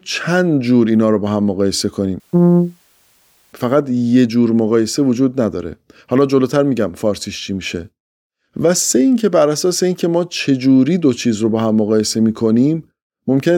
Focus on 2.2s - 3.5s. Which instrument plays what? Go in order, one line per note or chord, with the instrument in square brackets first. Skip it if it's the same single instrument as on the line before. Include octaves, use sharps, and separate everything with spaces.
[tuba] F3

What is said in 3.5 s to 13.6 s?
فقط یه جور مقایسه وجود نداره. حالا جلوتر میگم فارسیش چی میشه. و سه اینکه بر اساس اینکه ما چجوری دو چیز رو با هم مقایسه می‌کنیم ممکنه